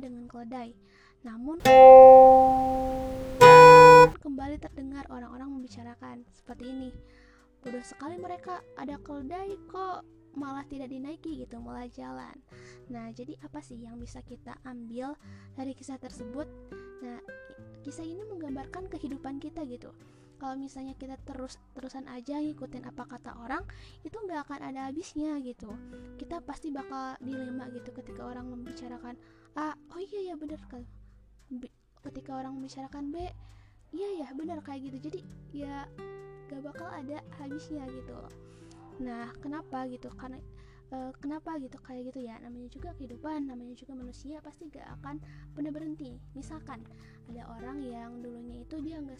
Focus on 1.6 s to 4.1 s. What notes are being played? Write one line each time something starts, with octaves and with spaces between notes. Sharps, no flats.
C4
D#3 G#4 B4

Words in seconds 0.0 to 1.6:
dengan keledai. Namun